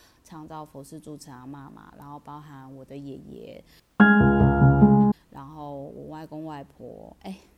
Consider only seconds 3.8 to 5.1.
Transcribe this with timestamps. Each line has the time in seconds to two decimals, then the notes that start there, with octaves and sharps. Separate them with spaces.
4.00 G#3 F6 G#6
4.20 C#2
4.40 C#2
4.61 C#3
4.82 G#3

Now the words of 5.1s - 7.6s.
然后我外公外婆，哎，